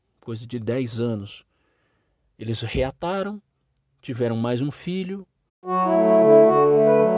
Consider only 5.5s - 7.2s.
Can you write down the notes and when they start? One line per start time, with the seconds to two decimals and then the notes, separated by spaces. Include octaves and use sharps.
5.65 F#3 F#4
5.85 E4
5.92 A3
6.05 E4
6.19 D3
6.25 E4
6.45 D3 F#4
6.72 A3
6.86 B4
6.99 F#3